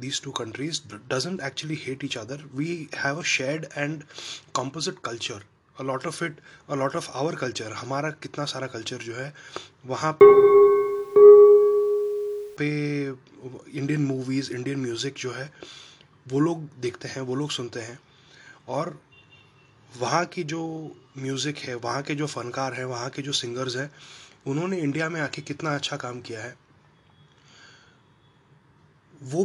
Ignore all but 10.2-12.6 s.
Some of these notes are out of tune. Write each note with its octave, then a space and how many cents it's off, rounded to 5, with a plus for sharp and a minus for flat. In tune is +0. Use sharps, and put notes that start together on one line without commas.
G#4 -45
G#4 -10